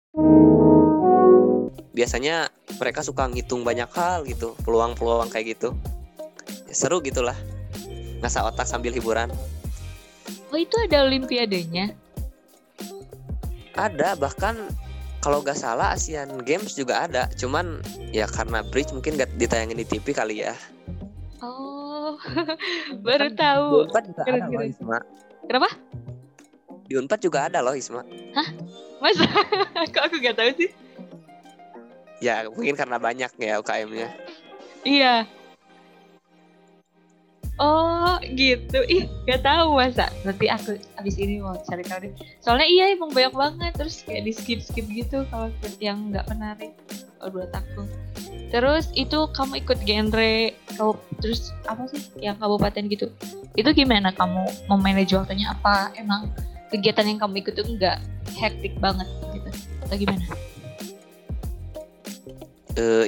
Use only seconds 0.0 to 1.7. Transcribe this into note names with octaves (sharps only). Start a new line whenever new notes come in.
E2 D#3 A3 D#4
D#4
G#2 F#3 B3 F#4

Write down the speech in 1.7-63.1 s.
biasanya mereka suka ngitung banyak hal gitu, peluang-peluang kayak gitu. Ya, seru gitulah. Ngasah otak sambil hiburan. Oh itu ada Olimpiadenya? Ada bahkan kalau gak salah Asian Games juga ada. Cuman ya karena Bridge mungkin gak ditayangin di TV kali ya. Oh baru kan tahu. Kenapa? Di Unpad juga ada loh Isma. Hah? Masa? Kok aku gak tahu sih? Ya mungkin karena banyak ya UKM-nya. Iya. Oh gitu, ih gak tahu masa. Nanti aku abis ini mau cari tahu deh. Soalnya iya emang banyak banget, terus kayak di skip skip gitu kalau yang nggak menarik kalau buat aku. Terus itu kamu ikut genre, kau terus apa sih yang kabupaten gitu? Itu gimana kamu memanage waktunya? Apa emang kegiatan yang kamu ikut itu nggak hektik banget gitu? Atau gimana? Uh,